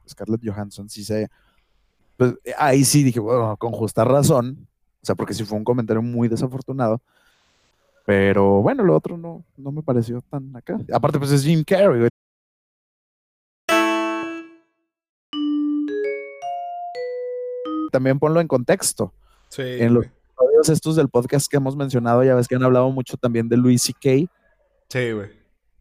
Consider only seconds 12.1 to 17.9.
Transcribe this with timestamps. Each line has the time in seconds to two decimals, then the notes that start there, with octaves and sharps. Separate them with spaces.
13.69 A3 E4 E5
15.33 D4
15.88 G#4
16.04 C#5
16.42 F5
16.95 B4
17.65 D#4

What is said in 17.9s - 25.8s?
También ponlo en contexto. Sí. En los episodios estos del podcast que hemos mencionado, ya ves que han hablado mucho también de Louis C.K. Sí, güey.